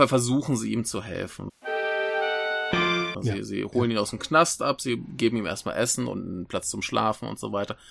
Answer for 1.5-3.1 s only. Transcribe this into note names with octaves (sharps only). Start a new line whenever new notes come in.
G4 A4 D#5 G5
F#5
F3 F4 D6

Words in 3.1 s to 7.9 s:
Also Ja. Sie, sie holen ihn aus dem Knast ab, sie geben ihm erstmal Essen und einen Platz zum Schlafen und so weiter.